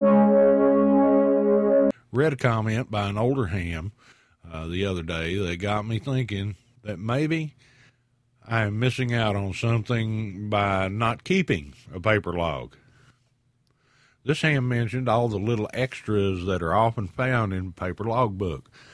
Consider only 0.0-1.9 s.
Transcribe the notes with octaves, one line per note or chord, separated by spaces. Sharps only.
G#3 C#4